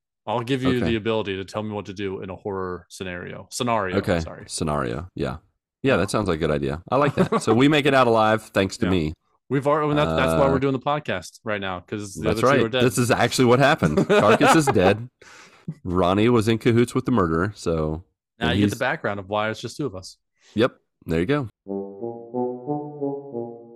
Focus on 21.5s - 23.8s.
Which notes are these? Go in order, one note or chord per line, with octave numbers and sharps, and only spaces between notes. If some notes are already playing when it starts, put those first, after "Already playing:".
G2
A#2
B2
D3
C#3
A#2